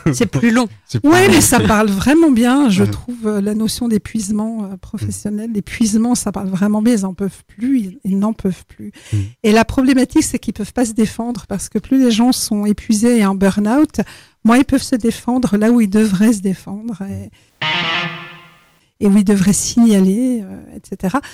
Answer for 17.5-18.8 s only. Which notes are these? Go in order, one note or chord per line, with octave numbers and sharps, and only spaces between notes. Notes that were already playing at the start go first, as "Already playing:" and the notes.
D#3
F3
E3
F3